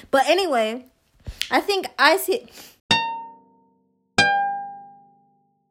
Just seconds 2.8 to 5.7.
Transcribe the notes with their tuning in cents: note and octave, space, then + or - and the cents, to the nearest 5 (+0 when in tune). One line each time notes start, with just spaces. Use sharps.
A#5 -30
G5 +35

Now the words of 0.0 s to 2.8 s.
But anyway, I think I see.